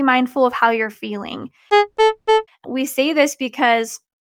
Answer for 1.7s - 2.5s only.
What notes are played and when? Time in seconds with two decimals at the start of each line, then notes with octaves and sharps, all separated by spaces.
1.72 G#4
1.99 A4
2.28 A4